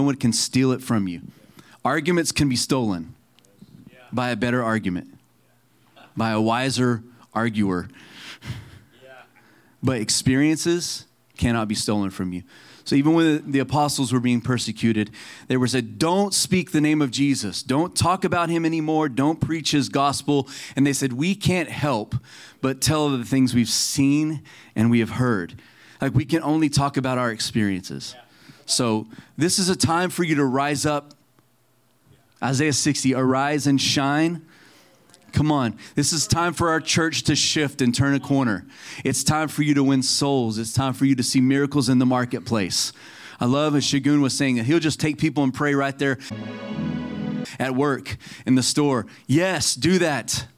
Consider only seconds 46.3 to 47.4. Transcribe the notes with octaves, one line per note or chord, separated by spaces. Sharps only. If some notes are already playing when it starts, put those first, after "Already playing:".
Already playing: A2 G#3 B3 C#5
B4
E2 D3 G#3 B3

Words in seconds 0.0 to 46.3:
one can steal it from you. Arguments can be stolen by a better argument, by a wiser arguer. But experiences cannot be stolen from you. So even when the apostles were being persecuted, they were said, Don't speak the name of Jesus. Don't talk about him anymore. Don't preach his gospel. And they said, We can't help but tell the things we've seen and we have heard. Like we can only talk about our experiences. So this is a time for you to rise up. Isaiah 60, arise and shine. Come on. This is time for our church to shift and turn a corner. It's time for you to win souls. It's time for you to see miracles in the marketplace. I love as Shagun was saying that he'll just take people and pray right there